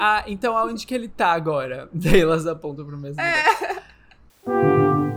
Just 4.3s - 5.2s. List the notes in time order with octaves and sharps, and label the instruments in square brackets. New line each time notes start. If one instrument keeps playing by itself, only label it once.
[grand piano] B3 [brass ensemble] F4 G4
[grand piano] D3
D3
D3